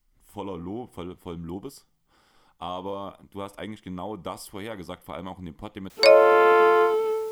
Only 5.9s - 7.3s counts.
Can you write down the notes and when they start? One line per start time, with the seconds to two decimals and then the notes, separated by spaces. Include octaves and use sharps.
6.03 F4 A4 C#5 D#5